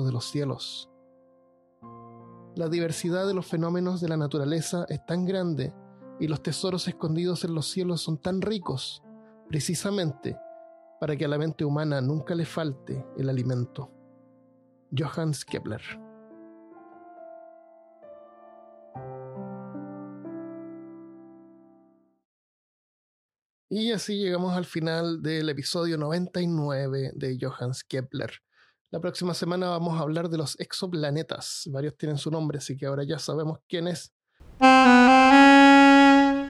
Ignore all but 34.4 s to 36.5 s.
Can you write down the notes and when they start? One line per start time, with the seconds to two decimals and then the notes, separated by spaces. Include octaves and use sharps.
34.62 C4
34.85 B3
35.08 C4
35.31 C#4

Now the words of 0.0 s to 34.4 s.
de los cielos. La diversidad de los fenómenos de la naturaleza es tan grande y los tesoros escondidos en los cielos son tan ricos, precisamente para que a la mente humana nunca le falte el alimento. Johannes Kepler Y así llegamos al final del episodio 99 de Johannes Kepler. La próxima semana vamos a hablar de los exoplanetas. Varios tienen su nombre, así que ahora ya sabemos quién es